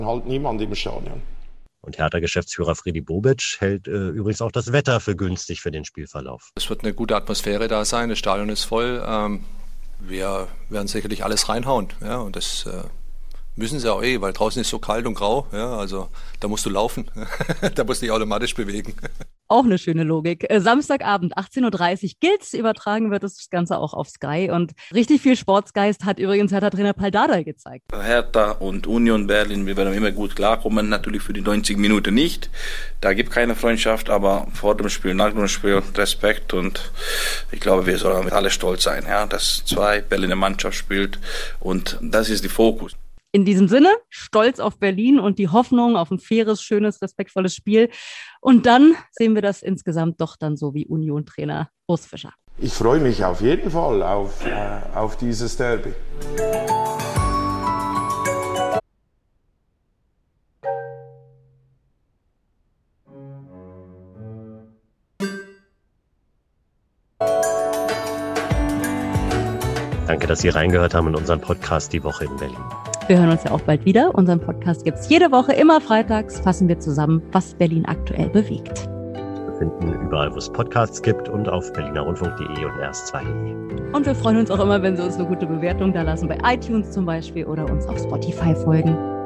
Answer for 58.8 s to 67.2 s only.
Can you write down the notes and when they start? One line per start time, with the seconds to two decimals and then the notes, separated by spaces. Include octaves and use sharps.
60.63 C3 A#4 C#5 G5 A#5 G6
63.08 C#3
63.45 F#2
64.14 A2
65.20 G3 G4 G6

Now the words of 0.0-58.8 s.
halt niemand im Stadion. Und Hertha-Geschäftsführer Friedi Bobic hält äh, übrigens auch das Wetter für günstig für den Spielverlauf. Es wird eine gute Atmosphäre da sein, das Stadion ist voll. Ähm, wir werden sicherlich alles reinhauen. Ja, und das äh, müssen sie auch eh, weil draußen ist so kalt und grau. Ja, also da musst du laufen. da musst du dich automatisch bewegen. Auch eine schöne Logik. Äh, Samstagabend, 18.30 Uhr gilt's. Übertragen wird das Ganze auch auf Sky. Und richtig viel Sportsgeist hat übrigens Hertha-Trainer Paldada gezeigt. Hertha und Union Berlin, wir werden immer gut klarkommen. Natürlich für die 90 Minuten nicht. Da gibt keine Freundschaft, aber vor dem Spiel, nach dem Spiel Respekt. Und ich glaube, wir sollen alle stolz sein, ja, dass zwei Berliner Mannschaft spielt. Und das ist die Fokus. In diesem Sinne, stolz auf Berlin und die Hoffnung auf ein faires, schönes, respektvolles Spiel. Und dann sehen wir das insgesamt doch dann so wie Union-Trainer Urs Fischer. Ich freue mich auf jeden Fall auf, äh, auf dieses Derby.